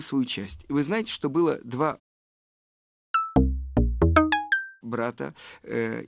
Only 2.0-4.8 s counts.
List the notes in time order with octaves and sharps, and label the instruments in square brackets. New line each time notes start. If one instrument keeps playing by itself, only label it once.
[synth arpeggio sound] E6
C2
A#1
E2
D#4
G#5
G6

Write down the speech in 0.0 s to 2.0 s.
свою часть. И вы знаете, что было два